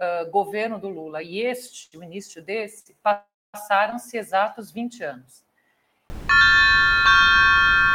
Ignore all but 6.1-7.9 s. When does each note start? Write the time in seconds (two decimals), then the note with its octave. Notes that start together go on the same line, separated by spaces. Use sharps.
6.29 C#6 F6 A6
6.41 G6
6.52 A6
7.06 C#6 F6 G6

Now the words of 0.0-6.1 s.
governo do Lula e este, o início desse, passaram-se exatos 20 anos.